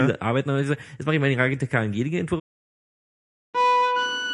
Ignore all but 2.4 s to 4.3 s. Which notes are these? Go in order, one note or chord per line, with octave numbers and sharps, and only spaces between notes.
B4
F#6